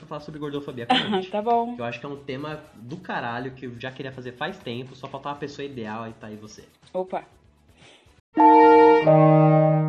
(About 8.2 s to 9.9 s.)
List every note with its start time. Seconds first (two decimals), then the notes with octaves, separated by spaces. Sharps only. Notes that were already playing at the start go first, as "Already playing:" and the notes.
8.37 D#4 A#4 F5 A5
9.07 D#3 D5 D#5 G5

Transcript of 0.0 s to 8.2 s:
pra falar sobre gordofobia com a gente. tá bom. Eu acho que é um tema do caralho que eu já queria fazer faz tempo, só faltava uma pessoa ideal e tá aí você. Opa.